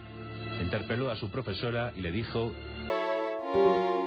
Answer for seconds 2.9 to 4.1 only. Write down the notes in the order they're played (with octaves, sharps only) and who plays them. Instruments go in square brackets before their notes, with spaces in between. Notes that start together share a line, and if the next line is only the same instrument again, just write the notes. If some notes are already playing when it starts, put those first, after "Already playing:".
Already playing: [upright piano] F#3 [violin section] E4 A4 C#5 E5
[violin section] C#4 F4 A#4
[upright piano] G3
F#3
F#3